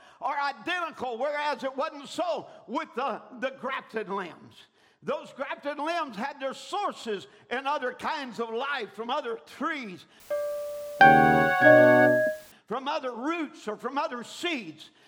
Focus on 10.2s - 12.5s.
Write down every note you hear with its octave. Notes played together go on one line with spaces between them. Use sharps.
D5
D#2 C#3 C#5 F#5 G5
B2 D4 D#5 G#6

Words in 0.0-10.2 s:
are identical, whereas it wasn't so with the, the grafted limbs. Those grafted limbs had their sources in other kinds of life from other trees,